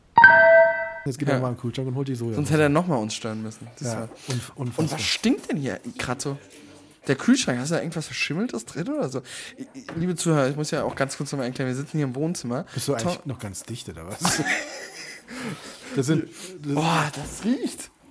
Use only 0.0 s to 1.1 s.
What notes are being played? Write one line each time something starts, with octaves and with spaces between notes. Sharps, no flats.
A#5
G6
E5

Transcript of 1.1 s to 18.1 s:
Jetzt geht Ja. er mal in den Kühlschrank und holt die Soja. Sonst hätte er nochmal uns stören müssen. Ja, und, Und was stinkt denn hier gerade so? Der Kühlschrank, hast du da irgendwas Verschimmeltes drin oder so? Liebe Zuhörer, ich muss ja auch ganz kurz nochmal erklären, wir sitzen hier im Wohnzimmer. Bist du eigentlich Tom- noch ganz dicht, oder was? das sind, das, Boah, das riecht.